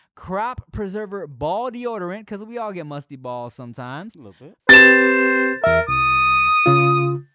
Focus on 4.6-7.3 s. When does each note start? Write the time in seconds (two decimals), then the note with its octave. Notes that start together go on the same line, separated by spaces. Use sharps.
4.69 C4 G4 B4 C5 A6 E7
5.64 E2 A#4 E5
5.88 C2 D#6
6.66 C#3 F4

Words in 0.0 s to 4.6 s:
Crop Preserver ball deodorant, because we all get musty balls sometimes, A little bit.